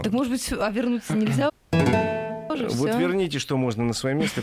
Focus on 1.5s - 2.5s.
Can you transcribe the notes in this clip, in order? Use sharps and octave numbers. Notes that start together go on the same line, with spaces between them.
E3
C#3
B2
A3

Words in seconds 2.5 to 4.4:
уже Вот все? верните, что можно на свое место,